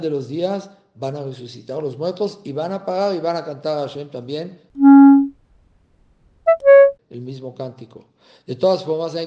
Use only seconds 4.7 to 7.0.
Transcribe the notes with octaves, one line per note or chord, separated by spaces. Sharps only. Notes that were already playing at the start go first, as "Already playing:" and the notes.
C#4
E5
C#5